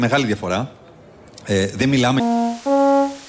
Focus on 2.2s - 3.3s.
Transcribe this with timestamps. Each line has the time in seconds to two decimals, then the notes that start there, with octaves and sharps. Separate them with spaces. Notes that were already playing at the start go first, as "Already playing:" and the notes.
Already playing: A#3
2.66 C#4